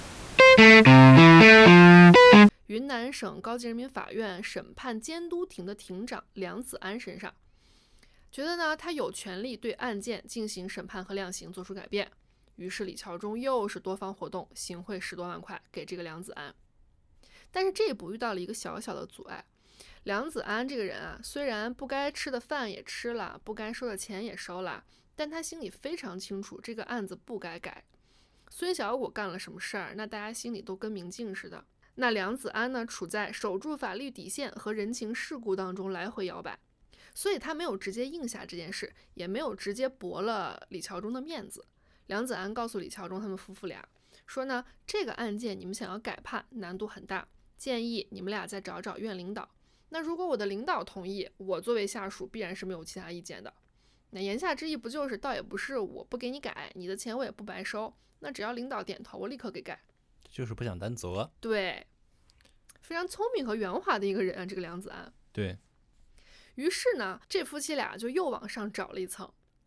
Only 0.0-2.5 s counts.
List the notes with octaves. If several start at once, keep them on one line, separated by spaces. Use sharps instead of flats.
C5
A3
C3
E3
A3
F3
B4
G#3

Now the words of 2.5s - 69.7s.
云南省高级人民法院审判监督庭的庭长梁子安身上，觉得呢，他有权利对案件进行审判和量刑做出改变。于是李桥忠又是多方活动，行贿十多万块给这个梁子安。但是这一步遇到了一个小小的阻碍。梁子安这个人啊，虽然不该吃的饭也吃了，不该收的钱也收了，但他心里非常清楚这个案子不该改。孙小果干了什么事儿，那大家心里都跟明镜似的。那梁子安呢，处在守住法律底线和人情世故当中来回摇摆，所以他没有直接应下这件事，也没有直接驳了李桥忠的面子。梁子安告诉李桥中他们夫妇俩说呢，这个案件你们想要改判难度很大，建议你们俩再找找院领导。那如果我的领导同意，我作为下属必然是没有其他意见的。那言下之意不就是，倒也不是我不给你改，你的钱我也不白收。那只要领导点头，我立刻给改。就是不想担责。对，非常聪明和圆滑的一个人啊，这个梁子安。对，于是呢，这夫妻俩就又往上找了一层。